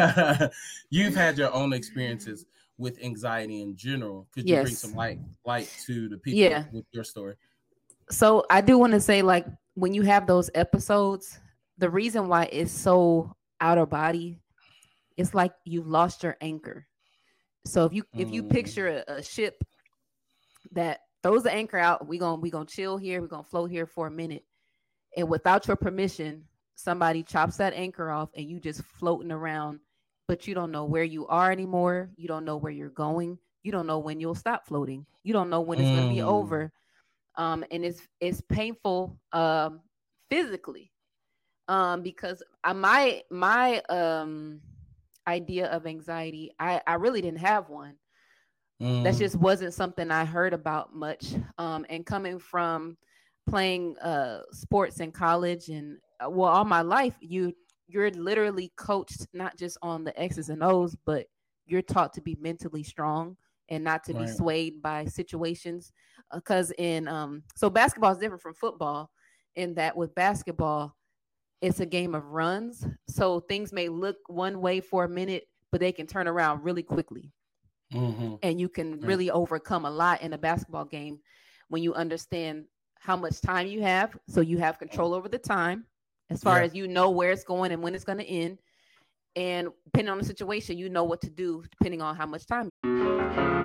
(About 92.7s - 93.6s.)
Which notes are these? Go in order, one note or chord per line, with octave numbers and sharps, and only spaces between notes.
B2
G#3 C#4
D#2
C#3 F3 A3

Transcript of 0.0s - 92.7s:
you've had your own experiences with anxiety in general. Could you yes. bring some light light to the people yeah. with your story? So I do want to say, like, when you have those episodes, the reason why it's so out of body, it's like you've lost your anchor. So if you if you mm. picture a, a ship that throws the anchor out. We gonna we gonna chill here. We're gonna float here for a minute, and without your permission, somebody chops that anchor off, and you just floating around, but you don't know where you are anymore. You don't know where you're going. You don't know when you'll stop floating. You don't know when it's mm. gonna be mm. over. Um, and it's it's painful um physically. Um, because I, my my um idea of anxiety, I I really didn't have one. Mm. That just wasn't something I heard about much. Um, and coming from playing uh, sports in college and uh, well, all my life, you you're literally coached not just on the X's and O's, but you're taught to be mentally strong and not to right. be swayed by situations. Because uh, in um, so basketball is different from football in that with basketball, it's a game of runs. So things may look one way for a minute, but they can turn around really quickly. Mm-hmm. And you can really overcome a lot in a basketball game when you understand how much time you have. So you have control over the time as far yeah. as you know where it's going and when it's going to end. And depending on the situation, you know what to do depending on how much time